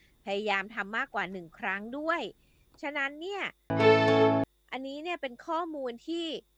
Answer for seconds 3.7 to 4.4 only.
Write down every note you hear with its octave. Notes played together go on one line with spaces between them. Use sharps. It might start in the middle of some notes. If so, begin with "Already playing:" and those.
Already playing: A2 E3 C#4
A3 A4
C#4